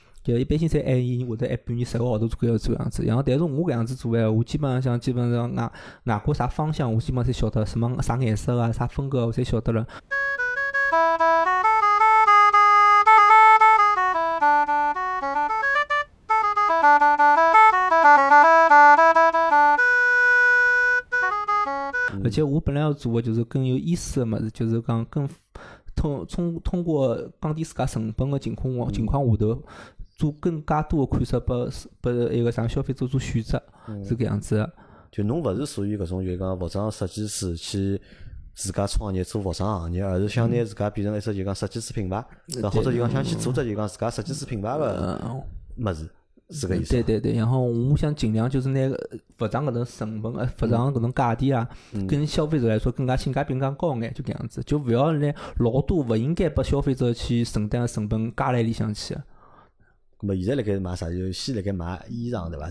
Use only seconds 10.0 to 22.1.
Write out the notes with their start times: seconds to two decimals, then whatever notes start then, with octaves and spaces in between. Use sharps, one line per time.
10.11 C#5
10.38 B4
10.56 C#5
10.74 C#5
10.92 E4
11.20 E4
11.45 F#4
11.64 A4
11.82 G#4
12.00 A4
12.27 G#4
12.53 G#4
13.06 A4
13.18 G#4
13.30 A4
13.60 A4
13.78 G#4
13.96 F#4
14.14 E4
14.41 D4
14.67 D4
14.95 F#4
15.22 C#4
15.35 D4
15.49 A4
15.62 C#5
15.75 D5
15.90 D5
16.29 A4
16.43 G#4
16.56 G#4
16.69 E4
16.83 D4
17.01 D4
17.19 D4
17.36 E4
17.54 A4
17.72 F#4
17.91 E4
18.04 D4
18.17 C#4
18.30 D4
18.43 E4
18.70 D4
18.98 E4
19.15 E4
19.33 E4
19.51 D4
19.78 B4
21.12 B4
21.22 F#4
21.31 G#4
21.48 G#4
21.66 C#4
21.93 B4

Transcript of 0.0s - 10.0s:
就一般性侪晚一年或者晚半年、十个号头左右做样子。然后，但是我搿样子做闲话，我基本上像基本上外外国啥方向，我基本上侪晓得，什么啥颜色啊、啥风格，我侪晓得了。